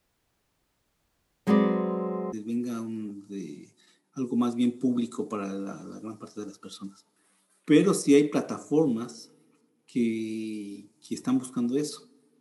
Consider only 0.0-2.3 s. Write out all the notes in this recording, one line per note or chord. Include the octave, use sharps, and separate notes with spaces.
F#3 G#3 C4 F#4 B4 D5